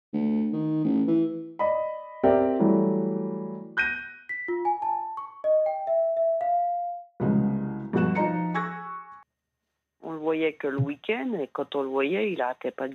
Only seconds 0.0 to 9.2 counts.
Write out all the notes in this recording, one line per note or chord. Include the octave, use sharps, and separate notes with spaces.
D2
D#3
A1
E3
D5 D#5 B5
C4 G4 A#4 D5 E5 G5
E3 F#3 G3 A3
F#6 G6 A#6 D#7
B6
F4
G#5
A5
C#6
D#5
G5
E5
E5
F5
C2 C#3 F#3 G#3 B3
G2 B2 F#4 F#6 E7
F3 D#4 D#5 A#5 C#7
G#5 C#6 E6 F#6 G#6 A#6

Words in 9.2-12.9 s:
On le voyait que le week-end et quand on le voyait, il arrêtait pas de